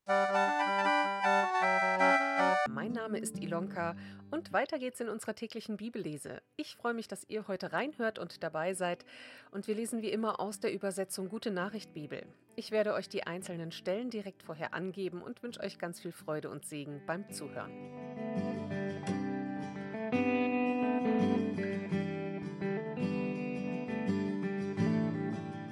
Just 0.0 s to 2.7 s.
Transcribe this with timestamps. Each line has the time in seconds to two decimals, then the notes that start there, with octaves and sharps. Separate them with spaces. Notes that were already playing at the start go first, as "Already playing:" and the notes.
0.08 G3 D5 F#5
0.28 G3
0.34 F#5 A5
0.47 D4
0.59 G5 B5
0.66 G3
0.78 A5
0.85 D4 G5 B5
1.04 G3
1.23 G3 F#5 A5
1.43 F#4
1.54 A5
1.62 F#3 E5 G5
1.81 F#3
1.99 C#4 E5 G5
2.19 C#4
2.38 F#3 D5 F#5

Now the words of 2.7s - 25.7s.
Mein Name ist Ilonka und weiter geht's in unserer täglichen Bibellese. Ich freue mich, dass ihr heute reinhört und dabei seid. Und wir lesen wie immer aus der Übersetzung Gute Nachricht Bibel. Ich werde euch die einzelnen Stellen direkt vorher angeben und wünsche euch ganz viel Freude und Segen beim Zuhören.